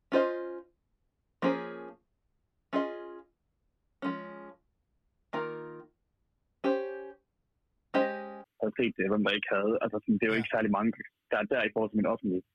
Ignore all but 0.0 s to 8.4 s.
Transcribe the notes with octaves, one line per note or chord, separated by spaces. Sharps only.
C#4 F4 C5 D#5
F3 A#3 C#4 G#4 C5
C#4 F4 G#4 D#5
F3 G#3 C#4
D#3 A#3 F4 A#4
C#4 G4 C5
G#3 C#4 G4 C5 D#5